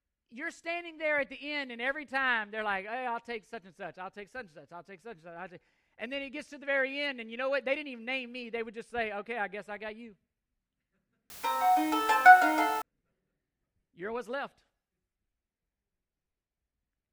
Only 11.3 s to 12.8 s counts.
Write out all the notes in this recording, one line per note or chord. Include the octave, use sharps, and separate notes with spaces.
C4 A#5
F#4
D#4
A4
C4 A5
F#4 F#5
D#4 F5
A4 F5